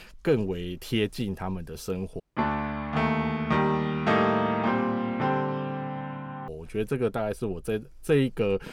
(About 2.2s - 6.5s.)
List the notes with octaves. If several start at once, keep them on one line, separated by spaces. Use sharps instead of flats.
D2 D3 A3 D4
D#2 D#3 A3
D#2 D#3 G3
A2 G3 A#3 D#4 A4
A#2 G3 C4
D3 G3 C4